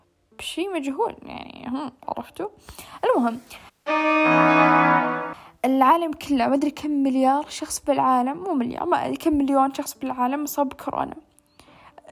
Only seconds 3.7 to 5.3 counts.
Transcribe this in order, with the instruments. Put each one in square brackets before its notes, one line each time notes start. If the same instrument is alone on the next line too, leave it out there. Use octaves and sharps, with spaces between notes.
[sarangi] D#4 [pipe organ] D5
[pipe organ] E3 B3 C#4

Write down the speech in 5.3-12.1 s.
العالم كله ما أدري كم مليار شخص بالعالم مو مليار ما كم مليون شخص بالعالم مصاب بكورونا.